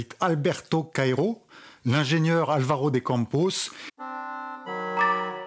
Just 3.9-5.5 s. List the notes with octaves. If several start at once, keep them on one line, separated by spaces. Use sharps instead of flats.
C4 D4
D#3 F#3 B5
A#5 D6 A6